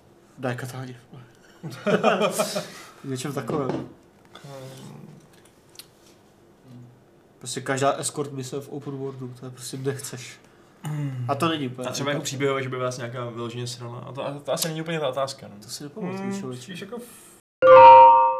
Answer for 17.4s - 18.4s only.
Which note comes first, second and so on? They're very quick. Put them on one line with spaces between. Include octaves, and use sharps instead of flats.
C5 D6 C6 A#5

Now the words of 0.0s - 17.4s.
Daj katáně. Něčem takovém. Um, Prostě každá escort mise v open worldu, to je prostě nechceš. A to není úplně. A třeba jako příběhové, že by vás nějaká vyloženě srala. A to, a to asi není úplně ta otázka. No. To si nepamatuju, hmm, člověče. spíš jako